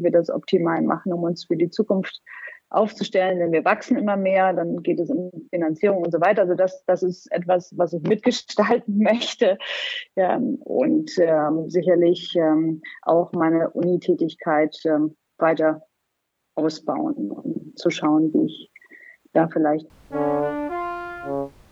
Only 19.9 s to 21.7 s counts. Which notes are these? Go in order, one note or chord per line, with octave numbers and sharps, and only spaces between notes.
D3 C#4
D4
F4
C#3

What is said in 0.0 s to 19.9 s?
wir das optimal machen, um uns für die Zukunft aufzustellen, denn wir wachsen immer mehr, dann geht es um Finanzierung und so weiter. Also das, das ist etwas, was ich mitgestalten möchte ja, und ähm, sicherlich ähm, auch meine Unitätigkeit ähm, weiter ausbauen und zu schauen, wie ich da vielleicht